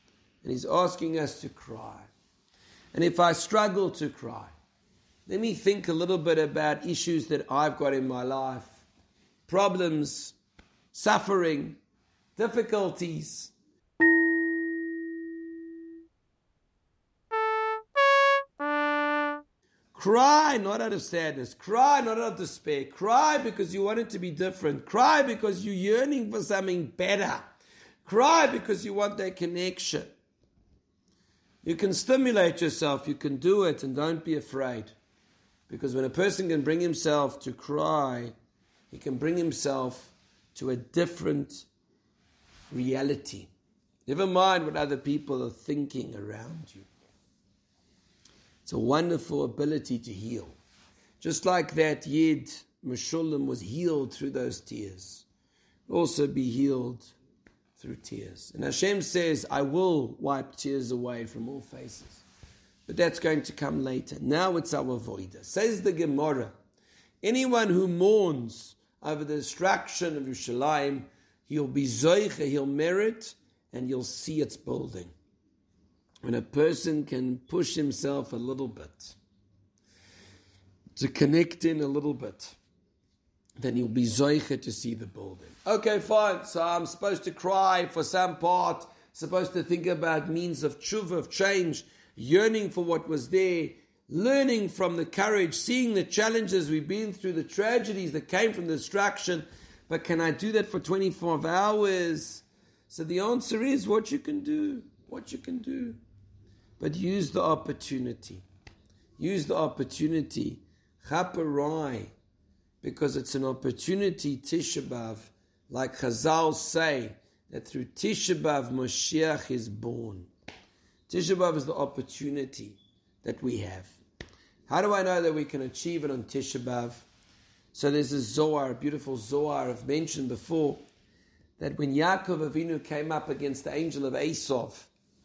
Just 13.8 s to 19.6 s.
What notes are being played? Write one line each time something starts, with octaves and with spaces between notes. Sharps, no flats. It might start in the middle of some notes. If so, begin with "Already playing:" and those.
E4 A#6
A4
C#5
D4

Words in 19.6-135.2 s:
Cry not out of sadness. Cry not out of despair. Cry because you want it to be different. Cry because you're yearning for something better. Cry because you want that connection. You can stimulate yourself. You can do it and don't be afraid. Because when a person can bring himself to cry, he can bring himself to a different reality. Never mind what other people are thinking around you. It's a wonderful ability to heal. Just like that Yid Meshulam was healed through those tears. Also be healed through tears. And Hashem says, I will wipe tears away from all faces. But that's going to come later. Now it's our voida. Says the Gemara, anyone who mourns over the destruction of Yerushalayim, he'll be zoicha, he'll merit and you'll see it's building. When a person can push himself a little bit, to connect in a little bit, then you'll be zoicha to see the building. Okay, fine. So I'm supposed to cry for some part, supposed to think about means of tshuva, of change, yearning for what was there, learning from the courage, seeing the challenges we've been through, the tragedies that came from the destruction. But can I do that for 24 hours? So the answer is what you can do, what you can do. But use the opportunity. Use the opportunity. Chaparai, because it's an opportunity, Tisha like Chazal say, that through Tisha B'Av Moshiach is born. Tisha B'Av is the opportunity that we have. How do I know that we can achieve it on Tisha B'Av? So there's a Zohar, a beautiful Zohar I've mentioned before, that when Yaakov Avinu came up against the angel of Esav,